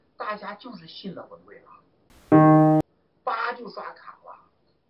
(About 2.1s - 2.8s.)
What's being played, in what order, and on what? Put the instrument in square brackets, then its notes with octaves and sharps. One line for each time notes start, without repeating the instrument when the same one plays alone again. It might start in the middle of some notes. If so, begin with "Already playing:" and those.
[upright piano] D#3